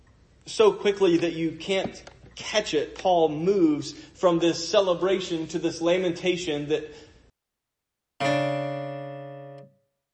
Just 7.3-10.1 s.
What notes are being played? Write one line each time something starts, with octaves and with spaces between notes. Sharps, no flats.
C#3 D4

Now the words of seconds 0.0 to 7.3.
so quickly that you can't catch it, Paul moves from this celebration to this lamentation that